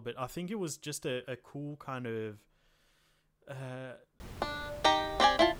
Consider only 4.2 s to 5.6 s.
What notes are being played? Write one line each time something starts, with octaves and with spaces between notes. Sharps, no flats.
D4
D#4 G4 G5 A#5
C4 G4 D5 G#5
E4 F4 A5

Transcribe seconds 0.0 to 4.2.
But I think it was just a, a cool kind of uh,